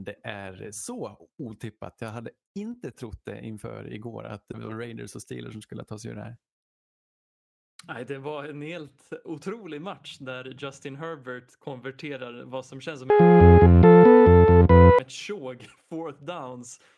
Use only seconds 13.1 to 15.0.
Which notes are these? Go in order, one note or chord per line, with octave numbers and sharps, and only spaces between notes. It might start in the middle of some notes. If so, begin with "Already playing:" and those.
Already playing: G#4
F3
F2
F2
F3 A4
B3
F2
F2
F2 B4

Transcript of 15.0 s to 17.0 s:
ett tjog fourth downs